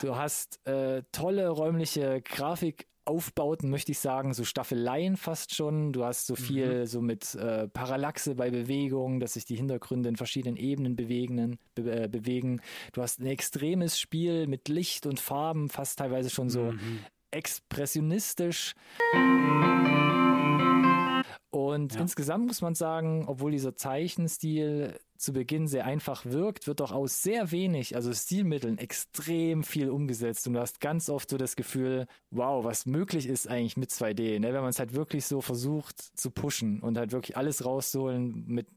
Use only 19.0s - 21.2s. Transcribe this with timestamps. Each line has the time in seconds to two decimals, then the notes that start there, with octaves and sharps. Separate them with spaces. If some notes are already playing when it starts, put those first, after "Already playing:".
Already playing: A#4
19.13 F3 C4
19.38 D3
19.62 F3 C4
19.85 D3 D5
20.10 F3 C4
20.35 D3
20.59 F3 C4
20.83 F3 C5
21.06 C4